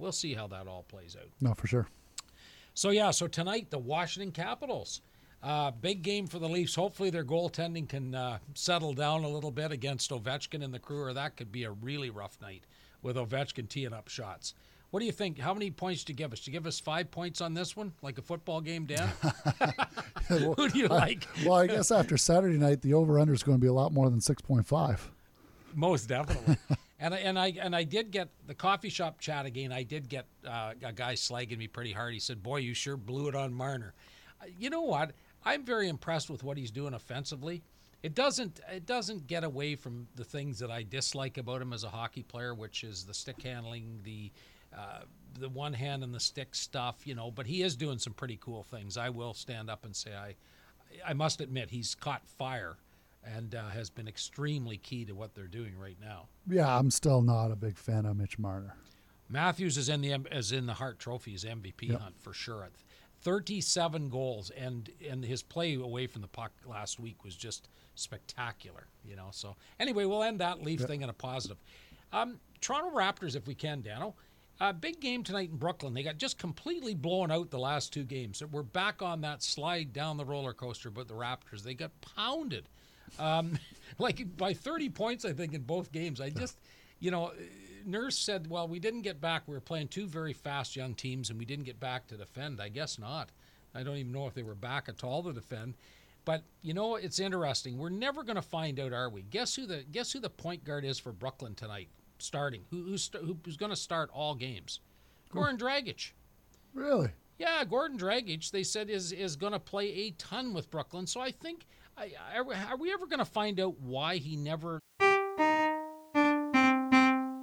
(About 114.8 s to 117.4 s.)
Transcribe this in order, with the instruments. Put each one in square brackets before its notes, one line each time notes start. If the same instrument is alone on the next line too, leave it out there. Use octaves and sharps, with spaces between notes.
[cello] G4
D#4
D4
C4
C4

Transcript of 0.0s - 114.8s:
We'll see how that all plays out. No, for sure. So yeah, so tonight the Washington Capitals, uh, big game for the Leafs. Hopefully their goaltending can uh, settle down a little bit against Ovechkin and the crew, or that could be a really rough night with Ovechkin teeing up shots. What do you think? How many points do you give us? Do you give us five points on this one, like a football game, Dan? Who do you like? well, I guess after Saturday night, the over under is going to be a lot more than six point five. Most definitely. and I, and I and I did get the coffee shop chat again. I did get uh, a guy slagging me pretty hard. He said, "Boy, you sure blew it on Marner." Uh, You know what? I'm very impressed with what he's doing offensively. It doesn't it doesn't get away from the things that I dislike about him as a hockey player, which is the stick handling, the uh, the one hand and the stick stuff, you know. But he is doing some pretty cool things. I will stand up and say I I must admit he's caught fire and uh, has been extremely key to what they're doing right now. Yeah, I'm still not a big fan of Mitch Marner. Matthews is in the is in the Hart Trophy's MVP Yep. hunt for sure. 37 goals and and his play away from the puck last week was just spectacular, you know. So anyway, we'll end that Leaf Yep. thing in a positive. Um, Toronto Raptors, if we can, Dano. Big game tonight in Brooklyn. They got just completely blown out the last two games. We're back on that slide down the roller coaster, but the Raptors they got pounded, um, like by 30 points, I think, in both games. I just, you know, Nurse said, well, we didn't get back. We were playing two very fast young teams, and we didn't get back to defend. I guess not. I don't even know if they were back at all to defend. But you know, it's interesting. We're never going to find out, are we? Guess who the guess who the point guard is for Brooklyn tonight? Starting, who, who's who- who's going to start all games? Goran Dragic. Really? Yeah, Goran Dragic, they said is is going to play a ton with Brooklyn. So I think, I, I, are we ever going to find out why he never